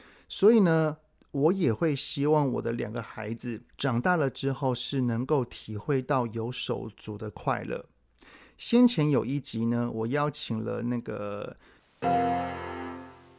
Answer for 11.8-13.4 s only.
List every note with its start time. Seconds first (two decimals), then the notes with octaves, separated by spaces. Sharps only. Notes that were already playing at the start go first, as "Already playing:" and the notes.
12.02 F2 C3 A#4 B4 F5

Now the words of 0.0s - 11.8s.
所以呢，我也会希望我的两个孩子长大了之后是能够体会到有手足的快乐。先前有一集呢，我邀请了那个。